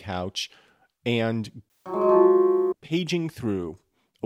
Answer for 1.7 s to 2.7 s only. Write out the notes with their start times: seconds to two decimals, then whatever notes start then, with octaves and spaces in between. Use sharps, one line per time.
1.86 F#3
1.93 G#3
2.01 F#3
2.09 F3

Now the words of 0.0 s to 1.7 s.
couch and